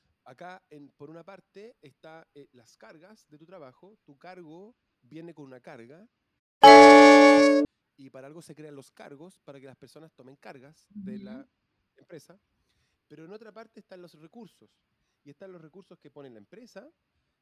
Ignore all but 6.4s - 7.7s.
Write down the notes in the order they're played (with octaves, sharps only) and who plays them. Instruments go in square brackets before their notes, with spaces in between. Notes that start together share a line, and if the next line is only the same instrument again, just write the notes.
[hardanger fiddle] D4 [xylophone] A4 E5 [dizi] C#5 [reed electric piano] G#5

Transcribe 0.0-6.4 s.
acá, en, por una parte, está eh, las cargas de tu trabajo. Tu cargo viene con una carga